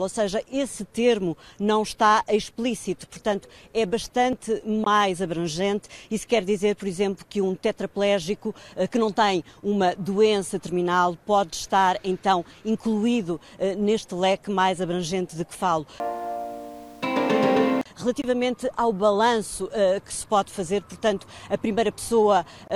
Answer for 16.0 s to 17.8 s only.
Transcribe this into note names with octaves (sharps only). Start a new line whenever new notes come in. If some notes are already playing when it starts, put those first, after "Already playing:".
Already playing: A#3 D4 F4
C4 E4
A#3 D4
A3 C4
G3 A#3
A3 C4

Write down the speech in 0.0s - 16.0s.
Ou seja, esse termo não está explícito, portanto, é bastante mais abrangente. Isso quer dizer, por exemplo, que um tetraplégico eh, que não tem uma doença terminal pode estar, então, incluído eh, neste leque mais abrangente de que falo.